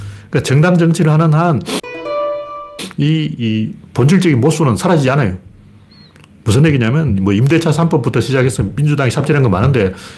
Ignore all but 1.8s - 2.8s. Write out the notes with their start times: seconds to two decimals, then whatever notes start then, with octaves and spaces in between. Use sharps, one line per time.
1.83 B4
1.94 E4
2.05 D5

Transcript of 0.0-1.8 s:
그러니까 정당 정치를 하는 한